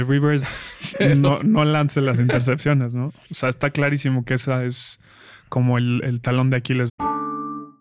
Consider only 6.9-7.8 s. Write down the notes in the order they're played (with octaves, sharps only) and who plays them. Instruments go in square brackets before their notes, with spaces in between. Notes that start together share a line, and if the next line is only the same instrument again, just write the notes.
[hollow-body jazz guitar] D3 A3 [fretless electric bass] C#4 [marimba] A5 [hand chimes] D6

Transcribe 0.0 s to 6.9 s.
Rivers no, no lance las intercepciones, ¿no? O sea, está clarísimo que esa es como el, el talón de Aquiles